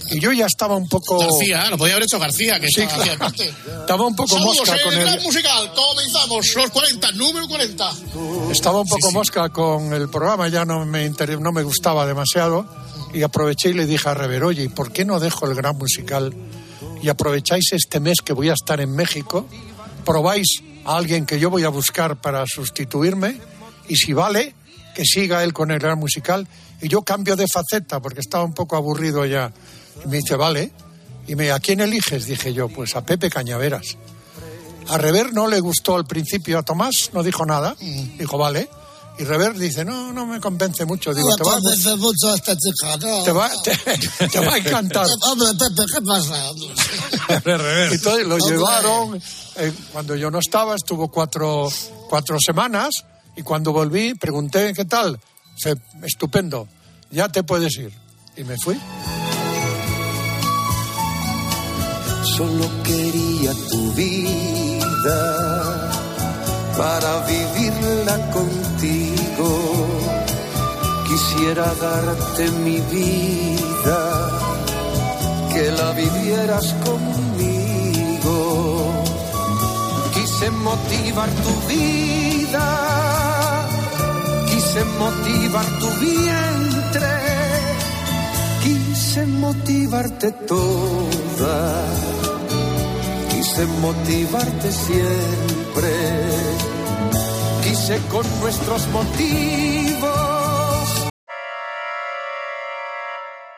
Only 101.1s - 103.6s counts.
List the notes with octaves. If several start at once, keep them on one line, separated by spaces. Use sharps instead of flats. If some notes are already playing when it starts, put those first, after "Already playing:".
C#5 D5 E5 F5 A#5 B5